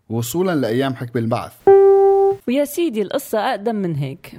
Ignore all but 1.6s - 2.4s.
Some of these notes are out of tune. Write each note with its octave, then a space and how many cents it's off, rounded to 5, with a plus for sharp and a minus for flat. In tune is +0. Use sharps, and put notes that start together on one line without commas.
G4 +0 G5 +5